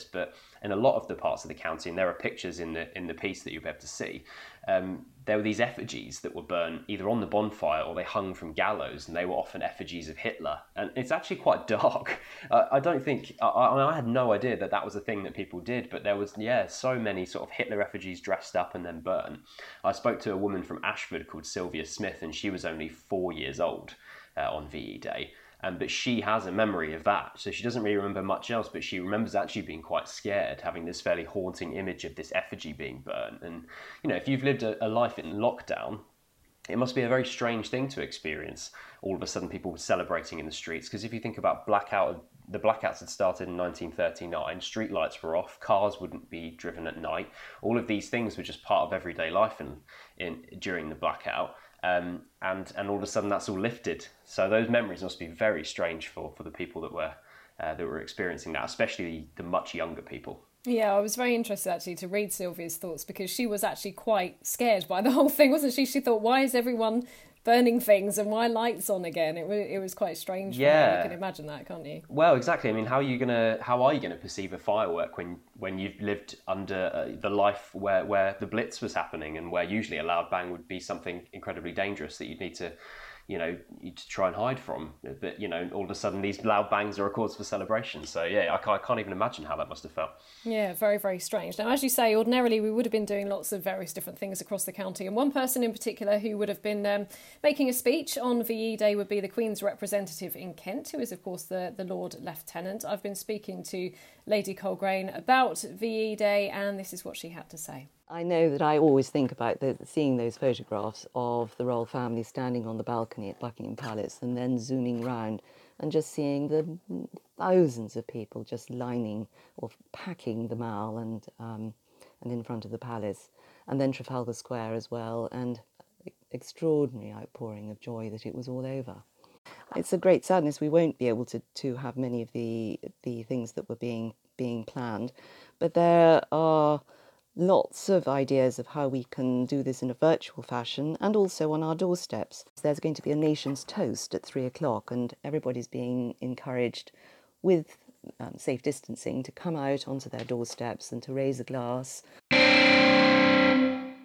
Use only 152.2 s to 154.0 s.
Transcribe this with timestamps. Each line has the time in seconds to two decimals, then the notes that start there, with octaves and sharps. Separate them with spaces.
152.32 C4 D4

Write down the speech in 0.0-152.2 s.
but in a lot of the parts of the county, and there are pictures in the in the piece that you'll be able to see. Um, there were these effigies that were burnt either on the bonfire or they hung from gallows, and they were often effigies of Hitler. And it's actually quite dark. Uh, I don't think I, I, had no idea that that was a thing that people did, but there was yeah so many sort of Hitler effigies dressed up and then burnt. I spoke to a woman from Ashford called Sylvia Smith, and she was only four years old uh, on VE Day Um, but she has a memory of that, so she doesn't really remember much else. But she remembers actually being quite scared, having this fairly haunting image of this effigy being burnt. And you know, if you've lived a, a life in lockdown, it must be a very strange thing to experience all of a sudden people were celebrating in the streets because if you think about blackout the blackouts had started in 1939 street lights were off cars wouldn't be driven at night all of these things were just part of everyday life in, in during the blackout um, and and all of a sudden that's all lifted so those memories must be very strange for for the people that were uh, that were experiencing that especially the much younger people yeah, I was very interested actually to read Sylvia's thoughts because she was actually quite scared by the whole thing, wasn't she? She thought, why is everyone burning things and why lights on again? It was it was quite strange. Yeah, you can imagine that, can't you? Well, exactly. I mean, how are you gonna how are you gonna perceive a firework when when you've lived under uh, the life where where the blitz was happening and where usually a loud bang would be something incredibly dangerous that you'd need to you know to try and hide from. But you know, all of a sudden these loud bangs are a cause for celebration. So yeah, I can't, I can't even imagine how that must have felt. Yeah, very very strange. Now, as you say, ordinarily we would have been doing lots of various different things across the county, and one person in particular who would have been um, making a speech on VE Day would be the Queen's representative in Kent, who is of course the the Lord Lieutenant. I've been speaking to Lady Colgrain about VE Day, and this is what she had to say. I know that I always think about the, seeing those photographs of the royal family standing on the balcony at Buckingham Palace and then zooming round and just seeing the thousands of people just lining or packing the Mall and, um, and in front of the palace, and then Trafalgar Square as well, and extraordinary outpouring of joy that it was all over. It's a great sadness we won't be able to, to have many of the, the things that were being, being planned, but there are lots of ideas of how we can do this in a virtual fashion and also on our doorsteps. There's going to be a nation's toast at three o'clock, and everybody's being encouraged with um, safe distancing to come out onto their doorsteps and to raise a glass